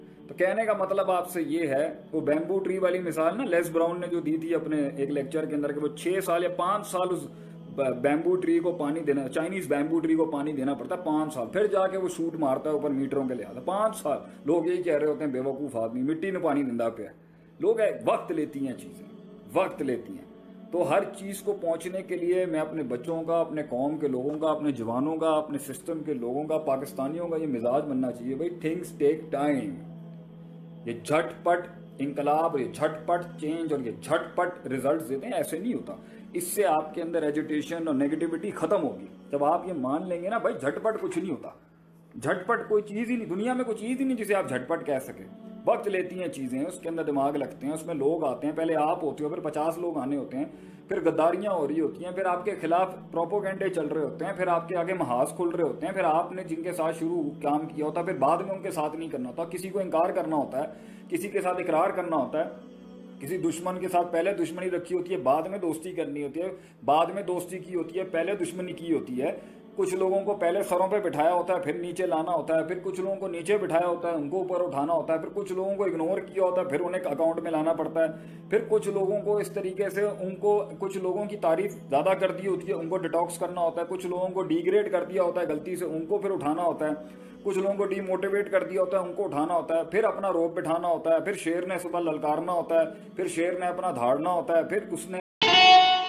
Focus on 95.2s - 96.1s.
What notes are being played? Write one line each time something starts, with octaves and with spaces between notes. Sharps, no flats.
A4
F4
F#4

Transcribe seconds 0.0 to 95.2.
تو کہنے کا مطلب آپ سے یہ ہے، وہ بیمبو ٹری والی مثال نا لیس براؤن نے جو دی تھی اپنے ایک لیکچر کے اندر کہ وہ چھ سال یا پانچ سال اس بیمبو ٹری کو پانی دینا چائنیز بیمبو ٹری کو پانی دینا پڑتا ہے، پانچ سال۔ پھر جا کے وہ شوٹ مارتا ہے اوپر میٹروں کے لحاظ۔ پانچ سال۔ لوگ یہی کہہ رہے ہوتے ہیں بے وقوف آدمی، مٹی نے پانی دندا پہ لوگ وقت لیتی ہیں چیزیں، وقت لیتی ہیں۔ تو ہر چیز کو پہنچنے کے لیے میں اپنے بچوں کا، اپنے قوم کے لوگوں کا، اپنے جوانوں کا، اپنے سسٹم کے لوگوں کا، پاکستانیوں کا یہ مزاج بننا چاہیے۔ بھائی تھنگس ٹیک ٹائم یہ جھٹ پٹ انقلاب، یہ جھٹ پٹ چینج اور یہ جھٹ پٹ ریزلٹ دیتے ہیں، ایسے نہیں ہوتا۔ اس سے آپ کے اندر ایجوٹیشن اور نیگیٹیوٹی ختم ہوگی۔ جب آپ یہ مان لیں گے نا، بھائی جھٹ پٹ کچھ نہیں ہوتا۔ جھٹ پٹ کوئی چیز ہی نہیں، دنیا میں کوئی چیز ہی نہیں جسے آپ جھٹ پٹ کہہ سکیں۔ وقت لیتی ہیں چیزیں، اس کے اندر دماغ لگتے ہیں، اس میں لوگ آتے ہیں، پہلے آپ ہوتے ہو، پھر پچاس لوگ آنے ہوتے ہیں، پھر غداریاں ہو رہی ہوتی ہیں، پھر آپ کے خلاف پروپوگینڈے چل رہے ہوتے ہیں، پھر آپ کے آگے محاذ کھل رہے ہوتے ہیں، پھر آپ نے جن کے ساتھ شروع کام کیا ہوتا ہے، پھر بعد میں ان کے ساتھ نہیں کرنا ہوتا، کسی کو انکار کرنا ہوتا ہے، کسی کے ساتھ اقرار کرنا ہوتا ہے، کسی دشمن کے ساتھ پہلے دشمنی رکھی ہوتی ہے، بعد میں دوستی کرنی ہوتی ہے، بعد میں دوستی کی ہوتی ہے، پہلے دشمنی کی ہوتی ہے کچھ لوگوں کو پہلے سروں پہ بٹھایا ہوتا ہے پھر نیچے لانا ہوتا ہے پھر کچھ لوگوں کو نیچے بٹھایا ہوتا ہے ان کو اوپر اٹھانا ہوتا ہے پھر کچھ لوگوں کو اگنور کیا ہوتا ہے پھر انہیں اکاؤنٹ میں لانا پڑتا ہے پھر کچھ لوگوں کو اس طریقے سے ان کو کچھ لوگوں کی تعریف زیادہ کر دی ہوتی ہے ان کو ڈیٹاکس کرنا ہوتا ہے کچھ لوگوں کو ڈیگریڈ کر دیا ہوتا ہے غلطی سے ان کو پھر اٹھانا ہوتا ہے کچھ لوگوں کو ڈی موٹیویٹ کر دیا ہوتا ہے ان کو اٹھانا ہوتا ہے پھر اپنا روپ بٹھانا ہوتا ہے پھر شیر نے صبح للکارنا ہوتا ہے پھر شیر نے اپنا دھاڑنا ہوتا ہے پھر اس نے